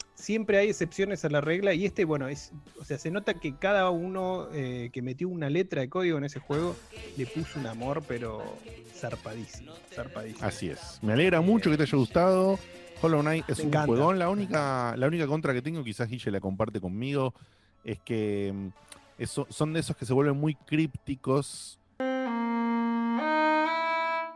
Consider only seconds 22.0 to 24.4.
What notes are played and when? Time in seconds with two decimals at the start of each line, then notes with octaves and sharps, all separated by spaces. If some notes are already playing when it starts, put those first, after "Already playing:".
Already playing: C4
22.26 A#3
23.19 D#4
23.66 E4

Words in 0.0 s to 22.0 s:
siempre hay excepciones a la regla y este, bueno, es, o sea, se nota que cada uno eh, que metió una letra de código en ese juego le puso un amor, pero zarpadísimo, zarpadísimo. Así es. Me alegra mucho que te haya gustado. Hollow Knight es Me un encanta. juegón. La única, la única contra que tengo, quizás Guille la comparte conmigo, es que mm, eso- son de esos que se vuelven muy crípticos